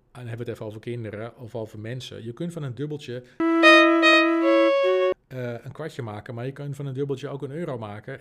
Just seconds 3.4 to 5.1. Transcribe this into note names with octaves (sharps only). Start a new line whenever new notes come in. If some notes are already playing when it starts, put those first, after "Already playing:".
Already playing: E4
D#5
D#5
C#5
F#4